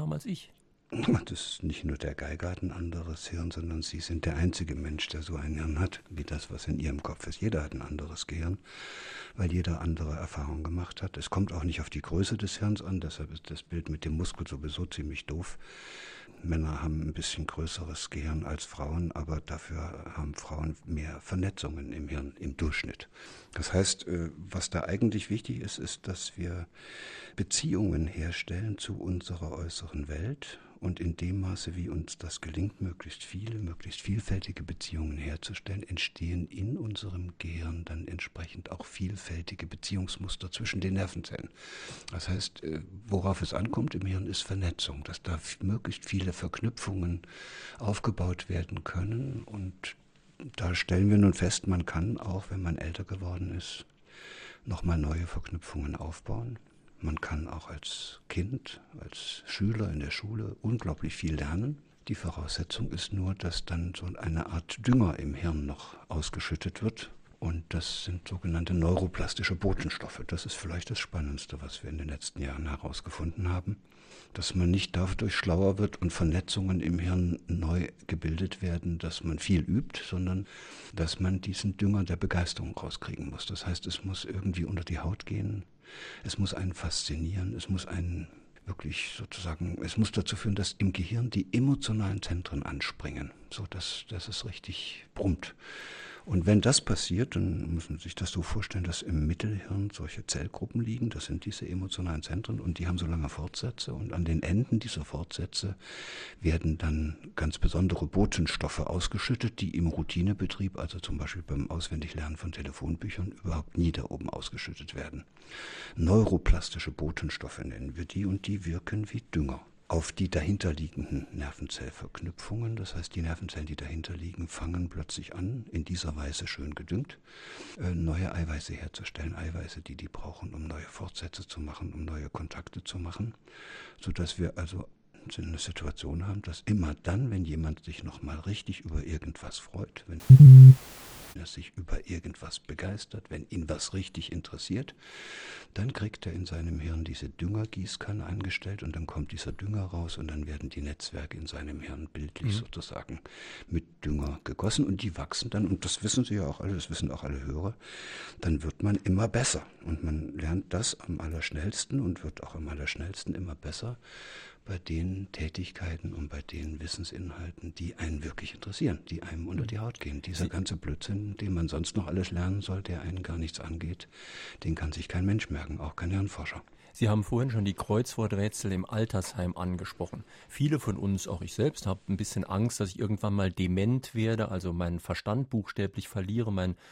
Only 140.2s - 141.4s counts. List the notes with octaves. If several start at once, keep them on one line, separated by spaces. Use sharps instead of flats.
C3
D3
C3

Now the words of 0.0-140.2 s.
haben als ich. Das ist nicht nur der Geiger hat ein anderes Hirn, sondern Sie sind der einzige Mensch, der so ein Hirn hat, wie das, was in Ihrem Kopf ist. Jeder hat ein anderes Gehirn, weil jeder andere Erfahrungen gemacht hat. Es kommt auch nicht auf die Größe des Hirns an, deshalb ist das Bild mit dem Muskel sowieso ziemlich doof. Männer haben ein bisschen größeres Gehirn als Frauen, aber dafür haben Frauen mehr Vernetzungen im Hirn im Durchschnitt. Das heißt, äh, was da eigentlich wichtig ist, ist, dass wir Beziehungen herstellen zu unserer äußeren Welt und in dem Maße, wie uns das gelingt, möglichst viele, möglichst vielfältige Beziehungen herzustellen, entstehen in unserem Gehirn dann entsprechend auch vielfältige Beziehungsmuster zwischen den Nervenzellen. Das heißt, äh, worauf es ankommt im Hirn ist Vernetzung, dass da möglichst viele Verknüpfungen aufgebaut werden können und da stellen wir nun fest, man kann auch, wenn man älter geworden ist, nochmal neue Verknüpfungen aufbauen. Man kann auch als Kind, als Schüler in der Schule unglaublich viel lernen. Die Voraussetzung ist nur, dass dann so eine Art Dünger im Hirn noch ausgeschüttet wird. Und das sind sogenannte neuroplastische Botenstoffe. Das ist vielleicht das Spannendste, was wir in den letzten Jahren herausgefunden haben. Dass man nicht dadurch schlauer wird und Vernetzungen im Hirn neu gebildet werden, dass man viel übt, sondern dass man diesen Dünger der Begeisterung rauskriegen muss. Das heißt, es muss irgendwie unter die Haut gehen, es muss einen faszinieren, es muss einen wirklich sozusagen, es muss dazu führen, dass im Gehirn die emotionalen Zentren anspringen, so dass, dass es richtig brummt. Und wenn das passiert, dann muss man sich das so vorstellen, dass im Mittelhirn solche Zellgruppen liegen, das sind diese emotionalen Zentren und die haben so lange Fortsätze. Und an den Enden dieser Fortsätze werden dann ganz besondere Botenstoffe ausgeschüttet, die im Routinebetrieb, also zum Beispiel beim Auswendiglernen von Telefonbüchern, überhaupt nie da oben ausgeschüttet werden. Neuroplastische Botenstoffe nennen wir die und die wirken wie Dünger auf die dahinterliegenden Nervenzellverknüpfungen. Das heißt, die Nervenzellen, die dahinter liegen, fangen plötzlich an, in dieser Weise schön gedüngt, äh, neue Eiweiße herzustellen. Eiweiße, die die brauchen, um neue Fortsätze zu machen, um neue Kontakte zu machen, sodass wir also eine Situation haben, dass immer dann, wenn jemand sich nochmal richtig über irgendwas freut, wenn